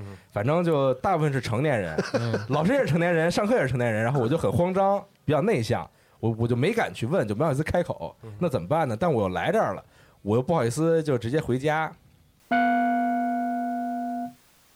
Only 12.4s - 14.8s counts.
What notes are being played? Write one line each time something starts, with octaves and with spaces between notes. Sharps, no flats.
B3 F5 F#6 C#7